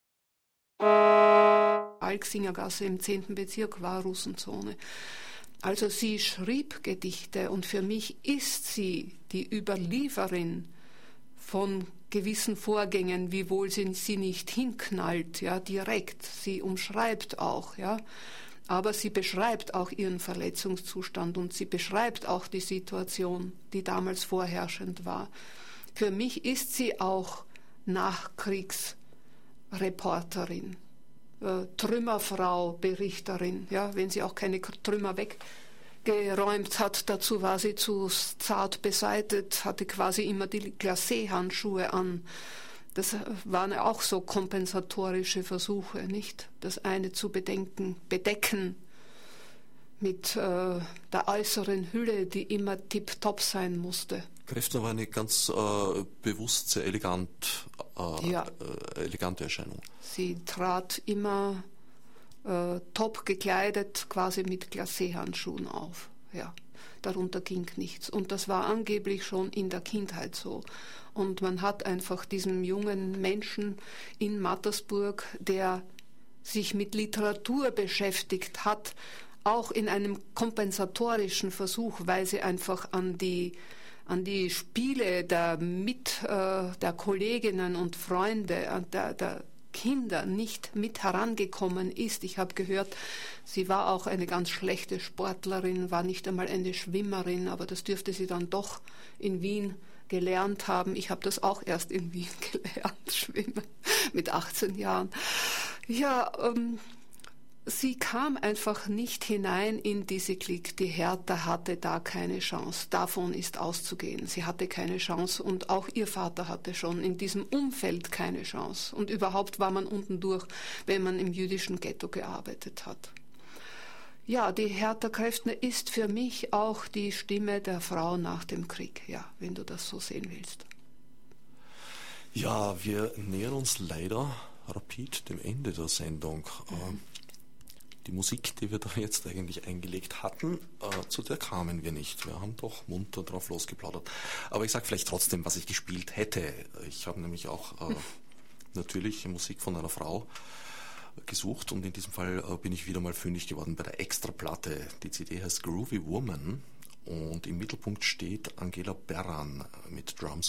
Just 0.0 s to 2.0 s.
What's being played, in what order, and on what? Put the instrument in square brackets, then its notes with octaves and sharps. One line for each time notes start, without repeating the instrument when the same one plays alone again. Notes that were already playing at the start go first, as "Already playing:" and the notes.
[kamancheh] G#3 E5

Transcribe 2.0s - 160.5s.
Alksingergasse im 10. Bezirk war Russenzone. Also sie schrieb Gedichte und für mich ist sie die Überlieferin von gewissen Vorgängen, wiewohl sie sie nicht hinknallt, ja, direkt. Sie umschreibt auch, ja. Aber sie beschreibt auch ihren Verletzungszustand und sie beschreibt auch die Situation, die damals vorherrschend war. Für mich ist sie auch Nachkriegsreporterin, äh, Trümmerfrau, Berichterin, ja, wenn sie auch keine Trümmer weg geräumt hat. Dazu war sie zu zart beseitet, hatte quasi immer die Glacé-Handschuhe an. Das waren auch so kompensatorische Versuche, nicht? Das eine zu bedenken, bedecken mit äh, der äußeren Hülle, die immer tipptopp sein musste. Kräftner war eine ganz äh, bewusst sehr elegant, äh, ja. Äh, elegante Erscheinung. Sie trat immer äh, top gekleidet, quasi mit Glacé-Handschuhen auf. Ja, darunter ging nichts. Und das war angeblich schon in der Kindheit so. Und man hat einfach diesem jungen Menschen in Mattersburg, der sich mit Literatur beschäftigt hat, auch in einem kompensatorischen Versuch, weil sie einfach an die an die Spiele der mit äh, der Kolleginnen und Freunde, der, der Kinder nicht mit herangekommen ist. Ich habe gehört, sie war auch eine ganz schlechte Sportlerin, war nicht einmal eine Schwimmerin, aber das dürfte sie dann doch in Wien gelernt haben. Ich habe das auch erst in Wien gelernt, schwimmen mit 18 Jahren. Ja, ähm, sie kam einfach nicht hinein in diese Klick. Die Hertha hatte da keine Chance. Davon ist auszugehen. Sie hatte keine Chance und auch ihr Vater hatte schon in diesem Umfeld keine Chance. Und überhaupt war man unten durch, wenn man im jüdischen Ghetto gearbeitet hat. Ja, die Hertha Kräftner ist für mich auch die Stimme der Frau nach dem Krieg, ja, wenn du das so sehen willst. Ja, wir nähern uns leider rapid dem Ende der Sendung. Mhm. Die Musik, die wir da jetzt eigentlich eingelegt hatten, äh, zu der kamen wir nicht. Wir haben doch munter drauf losgeplaudert. Aber ich sage vielleicht trotzdem, was ich gespielt hätte. Ich habe nämlich auch äh, natürlich Musik von einer Frau gesucht und in diesem Fall äh, bin ich wieder mal fündig geworden bei der Extraplatte. Die CD heißt Groovy Woman und im Mittelpunkt steht Angela Berran mit Drums